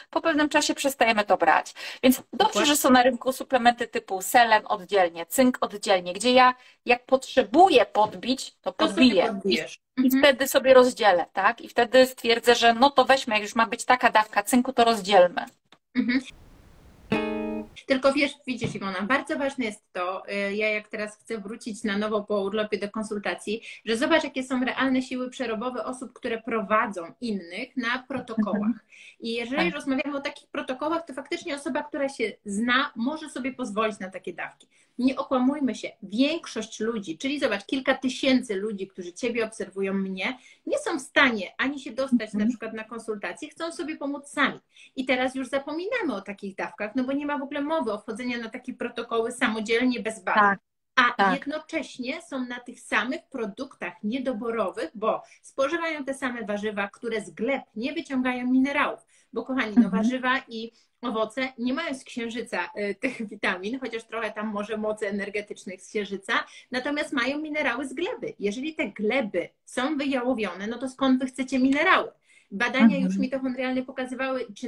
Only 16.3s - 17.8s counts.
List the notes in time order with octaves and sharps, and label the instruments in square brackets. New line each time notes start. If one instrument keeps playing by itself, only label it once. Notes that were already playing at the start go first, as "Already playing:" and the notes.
[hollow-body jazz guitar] A3 D#4 G#4